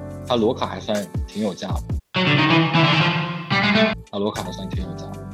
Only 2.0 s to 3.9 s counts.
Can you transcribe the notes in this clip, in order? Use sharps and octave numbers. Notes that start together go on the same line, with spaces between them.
F#3
D3
D#3
E3
E3
D3
D#3
F3
G3
G#3
A3